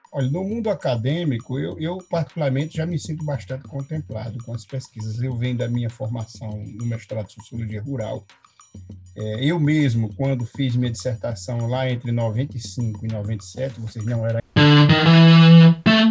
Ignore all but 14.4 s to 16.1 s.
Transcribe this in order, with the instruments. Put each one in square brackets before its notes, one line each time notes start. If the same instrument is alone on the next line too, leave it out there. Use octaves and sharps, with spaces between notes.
[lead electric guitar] D3
D#3
E3
A3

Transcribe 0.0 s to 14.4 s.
Olha, no mundo acadêmico, eu, eu, particularmente já me sinto bastante contemplado com as pesquisas. Eu venho da minha formação no mestrado de Sociologia Rural. É, eu mesmo, quando fiz minha dissertação lá entre 95 e 97, vocês não eram